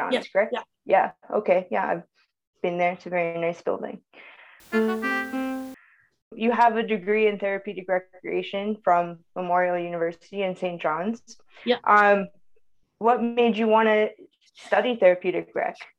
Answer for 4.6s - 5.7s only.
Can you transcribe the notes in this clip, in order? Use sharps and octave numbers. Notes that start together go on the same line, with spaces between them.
A3 F4
F#4
C4 G4
C4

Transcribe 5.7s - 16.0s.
You have a degree in therapeutic recreation from Memorial University in St. John's. Yeah. Um, what made you want to study therapeutic rec?